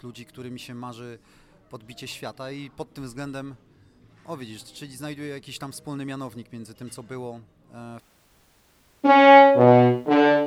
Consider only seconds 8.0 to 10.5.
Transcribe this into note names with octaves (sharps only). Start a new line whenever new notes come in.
C#4
B2
D3